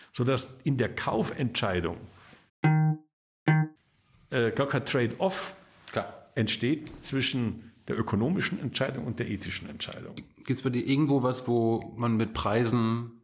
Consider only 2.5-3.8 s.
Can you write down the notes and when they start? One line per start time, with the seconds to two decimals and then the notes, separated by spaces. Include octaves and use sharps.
2.64 D#3
3.48 D#3